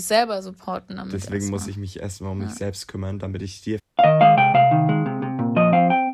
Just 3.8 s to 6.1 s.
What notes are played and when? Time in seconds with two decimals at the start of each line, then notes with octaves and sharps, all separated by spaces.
3.99 F5
4.04 D#3 D#5
4.21 G#3 F5
4.37 C3 G5
4.54 C3 F5
4.71 D#3
4.89 G#3
5.06 C3
5.22 C3
5.39 A#2
5.56 F3 D#5
5.73 C4 F5
5.90 G5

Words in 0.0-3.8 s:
selber supporten. Damit Deswegen muss ich mich erstmal um ja. mich selbst kümmern, damit ich dir